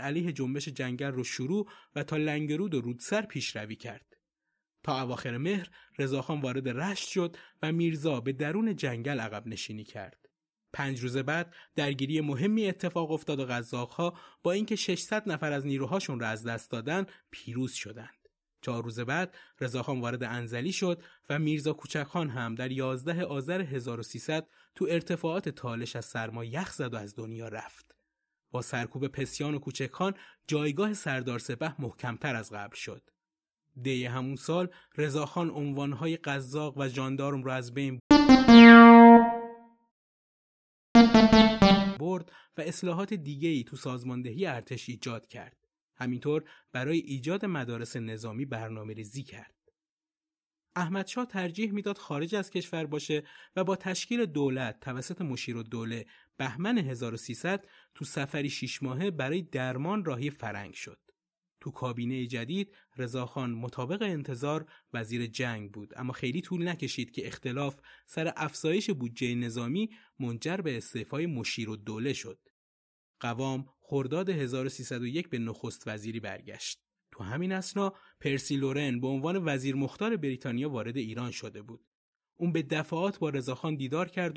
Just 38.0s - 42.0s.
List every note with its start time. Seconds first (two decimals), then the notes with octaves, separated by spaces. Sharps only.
38.11 D4
38.29 C4
38.48 A#3
40.95 A#3
41.14 A3
41.33 A3
41.62 G3